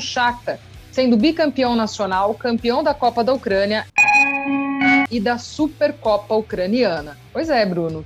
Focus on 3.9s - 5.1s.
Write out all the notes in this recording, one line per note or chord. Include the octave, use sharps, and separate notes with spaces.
G#5
C#4
C#4
C#4 F#5